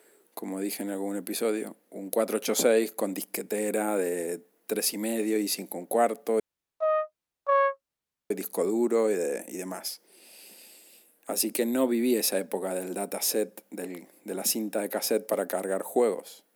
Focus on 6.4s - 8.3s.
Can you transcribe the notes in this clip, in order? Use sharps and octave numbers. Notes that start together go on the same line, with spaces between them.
D#5
C#5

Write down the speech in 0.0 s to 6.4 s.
como dije en algún episodio, un 486 con disquetera de 3,5 y 5 un cuarto